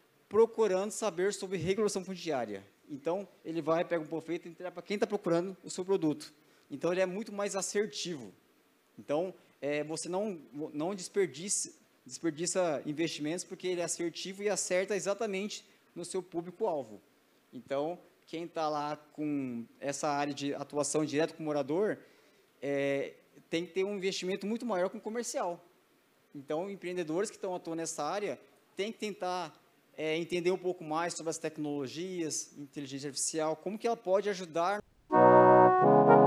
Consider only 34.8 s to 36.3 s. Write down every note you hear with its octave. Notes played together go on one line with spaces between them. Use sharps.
B2 F#3 B3 D#4 F#4
C#3 E3 G#3 B3
A#4